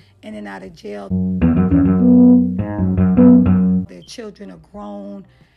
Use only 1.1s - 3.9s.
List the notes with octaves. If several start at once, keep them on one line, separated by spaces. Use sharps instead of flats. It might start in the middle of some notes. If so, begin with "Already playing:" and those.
Already playing: F#2
E2 B3
F#2
E2 C#4
F#2
B3
G#2
F#2
F#2
F#2 B3
F#2